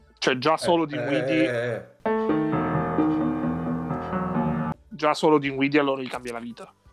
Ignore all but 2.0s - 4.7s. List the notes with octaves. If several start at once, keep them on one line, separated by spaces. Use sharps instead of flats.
A3
D#3
E1
E1
D#3
E2
E2
E2
E1
F#3
D#2